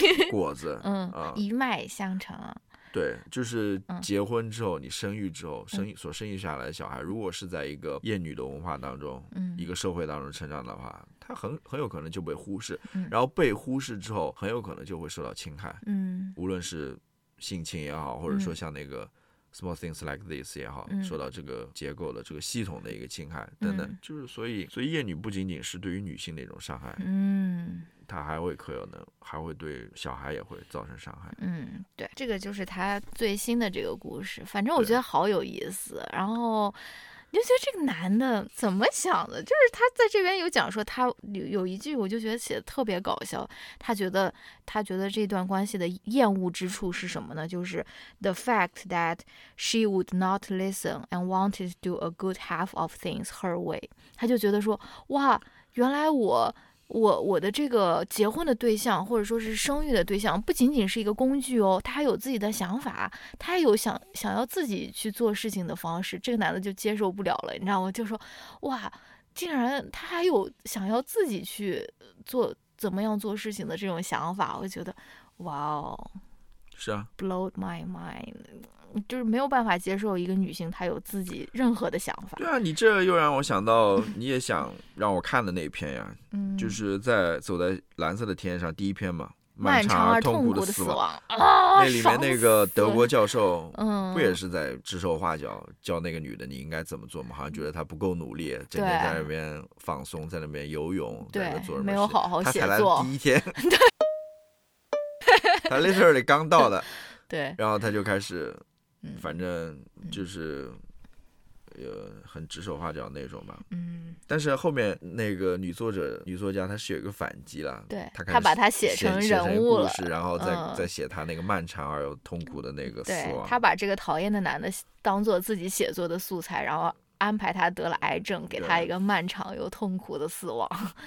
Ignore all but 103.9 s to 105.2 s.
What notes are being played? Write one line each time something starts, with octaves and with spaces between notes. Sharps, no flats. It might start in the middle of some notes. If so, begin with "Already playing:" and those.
D#5
D5